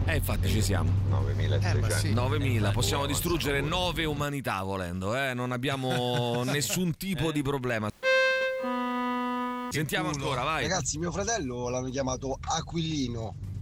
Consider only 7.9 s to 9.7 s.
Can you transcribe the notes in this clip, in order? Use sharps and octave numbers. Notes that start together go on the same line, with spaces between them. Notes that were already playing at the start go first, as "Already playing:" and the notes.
C5
B3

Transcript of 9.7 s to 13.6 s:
Sentiamo ancora, vai. Ragazzi, mio fratello l'hanno chiamato Aquilino.